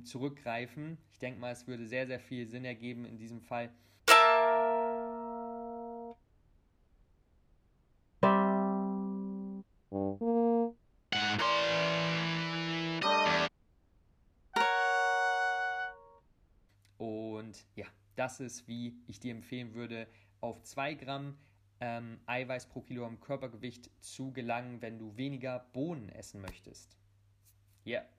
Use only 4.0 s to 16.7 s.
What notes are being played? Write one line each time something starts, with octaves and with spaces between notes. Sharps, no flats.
A#3 A#4 E5 A5
G3 C4 D5 E5
G2
A#3
G#2 F#5
E3 A#4 D5 G#5 C6
G3 A3 D4 D#5
E2
A#4 C#5 F#5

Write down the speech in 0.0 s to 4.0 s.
zurückgreifen. Ich denke mal, es würde sehr, sehr viel Sinn ergeben in diesem Fall.